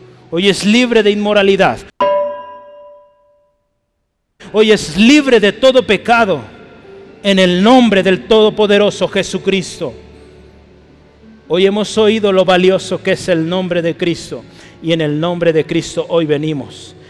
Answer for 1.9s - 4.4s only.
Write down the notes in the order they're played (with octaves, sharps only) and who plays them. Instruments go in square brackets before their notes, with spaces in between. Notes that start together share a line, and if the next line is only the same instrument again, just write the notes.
[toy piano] D5 B5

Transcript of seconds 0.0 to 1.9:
Hoy es libre de inmoralidad.